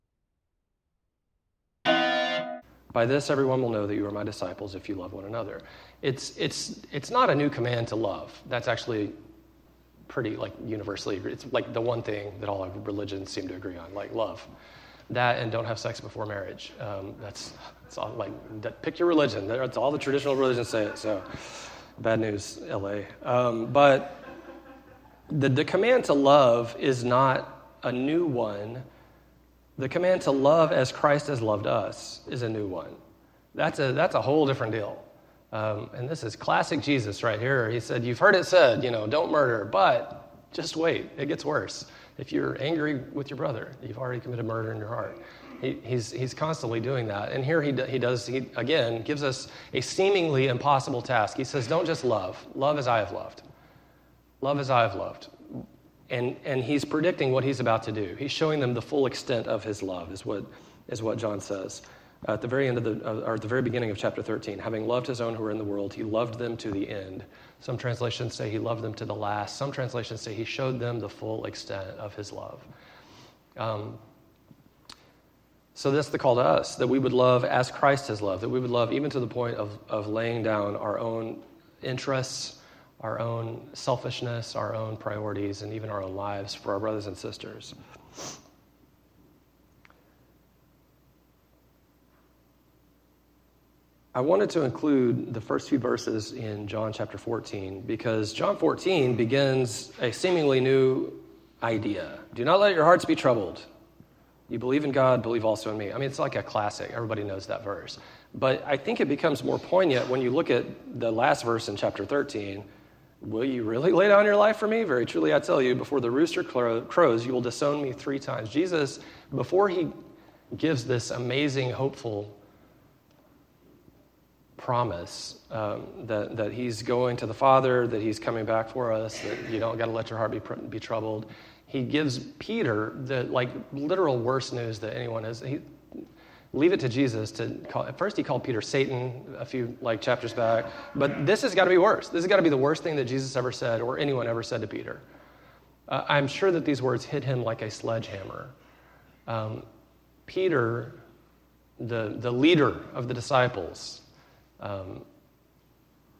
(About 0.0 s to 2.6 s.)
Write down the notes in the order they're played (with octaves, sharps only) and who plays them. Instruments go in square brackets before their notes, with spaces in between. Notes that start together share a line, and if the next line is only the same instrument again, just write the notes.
[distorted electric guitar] F3 [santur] B3 [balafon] C4 E4 G5 [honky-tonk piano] D#5 F5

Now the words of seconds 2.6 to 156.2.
By this, everyone will know that you are my disciples if you love one another. It's, it's, it's not a new command to love. That's actually pretty like universally agreed. It's like the one thing that all religions seem to agree on, like love. That and don't have sex before marriage. Um, that's, that's all, like that, pick your religion. That's all the traditional religions say it. So bad news, LA. Um, but the, the command to love is not a new one. The command to love as Christ has loved us is a new one. That's a, that's a whole different deal. Um, and this is classic Jesus right here. He said, You've heard it said, you know, don't murder, but just wait, it gets worse. If you're angry with your brother, you've already committed murder in your heart. He, he's, he's constantly doing that. And here he, he does, he again gives us a seemingly impossible task. He says, Don't just love, love as I have loved. Love as I have loved. And, and he's predicting what he's about to do. He's showing them the full extent of his love, is what, is what John says at the very end of the, or at the very beginning of chapter 13, having loved his own who were in the world, he loved them to the end. Some translations say he loved them to the last. Some translations say he showed them the full extent of his love. Um, so that's the call to us that we would love as Christ has loved, that we would love even to the point of, of laying down our own interests, our own selfishness, our own priorities, and even our own lives for our brothers and sisters. I wanted to include the first few verses in John chapter 14 because John 14 begins a seemingly new idea. Do not let your hearts be troubled. You believe in God, believe also in me. I mean, it's like a classic. Everybody knows that verse. But I think it becomes more poignant when you look at the last verse in chapter 13. Will you really lay down your life for me? Very truly, I tell you, before the rooster crows, you will disown me three times. Jesus, before he gives this amazing, hopeful promise um, that, that he's going to the Father, that he's coming back for us, that you don't got to let your heart be, be troubled. He gives Peter the like literal worst news that anyone has. He, leave it to Jesus to call. At first, he called Peter Satan a few like chapters back, but this has got to be worse. This has got to be the worst thing that Jesus ever said or anyone ever said to Peter. Uh, I'm sure that these words hit him like a sledgehammer. Um, Peter the, the leader of the disciples, um,